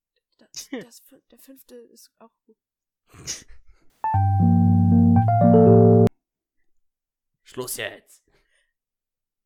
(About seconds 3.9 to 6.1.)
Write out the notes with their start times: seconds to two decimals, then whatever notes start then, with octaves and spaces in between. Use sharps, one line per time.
4.04 A5
4.14 G2 G5
4.40 F3 A#3
4.65 G2
4.90 F3 A#3
5.16 A2 G5
5.28 F5
5.41 F3 A#3 D5
5.54 A4
5.66 A2 G4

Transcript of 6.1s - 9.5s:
Schluss jetzt!